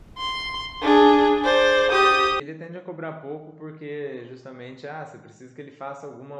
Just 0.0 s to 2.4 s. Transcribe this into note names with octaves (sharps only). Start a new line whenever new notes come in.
C6
D4 G#4
C5 D5
G4 D#6